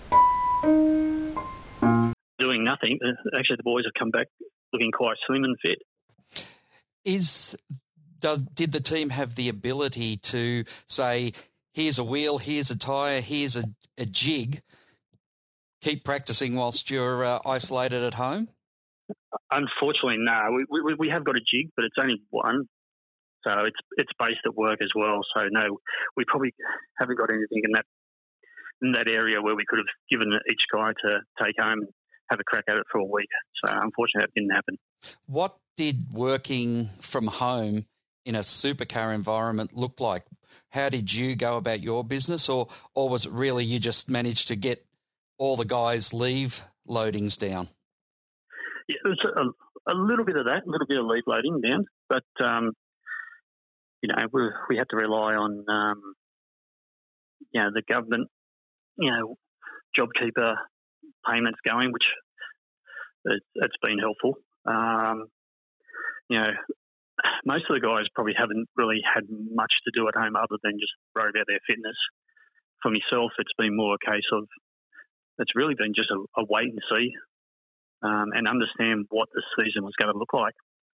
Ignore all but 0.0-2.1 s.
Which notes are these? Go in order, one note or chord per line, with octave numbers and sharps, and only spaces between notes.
B5
D#4
C6
A#2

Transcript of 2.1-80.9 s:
doing nothing. Actually, the boys have come back looking quite slim and fit. Is does, did the team have the ability to say, here's a wheel, here's a tyre, here's a, a jig, keep practicing whilst you're uh, isolated at home? Unfortunately, no. We, we, we have got a jig, but it's only one. So it's it's based at work as well. So no, we probably haven't got anything in that in that area where we could have given each guy to take home and have a crack at it for a week. So unfortunately, that didn't happen. What did working from home in a supercar environment look like? How did you go about your business, or or was it really you just managed to get all the guys leave loadings down? Yeah, it was a, a little bit of that, a little bit of leave loading down, but um, you know we, we had to rely on um, you know the government, you know, JobKeeper payments going, which it, has been helpful. Um, you know, most of the guys probably haven't really had much to do at home other than just worry about their fitness. For myself, it's been more a case of it's really been just a, a wait and see. um, and understand what the season was going to look like.